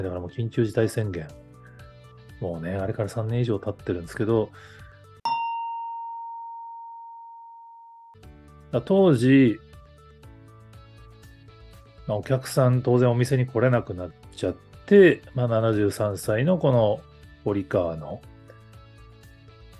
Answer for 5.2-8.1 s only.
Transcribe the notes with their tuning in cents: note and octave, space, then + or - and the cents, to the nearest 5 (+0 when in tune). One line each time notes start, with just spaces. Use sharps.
A#5 -15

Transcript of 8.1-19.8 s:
当時、まあ、お客さん当然お店に来れなくなっちゃっ て、まあ、73歳のこの 堀川の